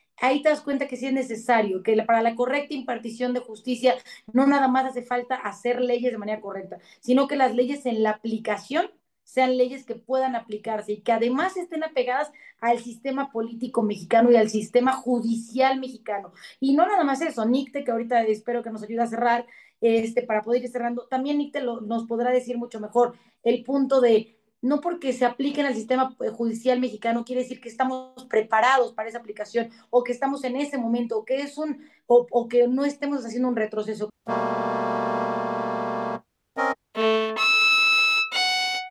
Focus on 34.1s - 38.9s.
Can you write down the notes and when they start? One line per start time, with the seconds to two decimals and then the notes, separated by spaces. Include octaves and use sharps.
34.28 B2 G3 A3 A#3
36.57 C4 C#4 A#4 D#5
36.95 A3
37.38 E6
38.33 F#5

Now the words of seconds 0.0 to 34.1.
ahí te das cuenta que sí es necesario, que para la correcta impartición de justicia no nada más hace falta hacer leyes de manera correcta, sino que las leyes en la aplicación sean leyes que puedan aplicarse y que además estén apegadas al sistema político mexicano y al sistema judicial mexicano. Y no nada más eso, Nicte, que ahorita espero que nos ayude a cerrar, este, para poder ir cerrando, también Nicte nos podrá decir mucho mejor el punto de no porque se aplique en el sistema eh, judicial mexicano quiere decir que estamos preparados para esa aplicación o que estamos en ese momento o que es un o, o, que no estemos haciendo un retroceso.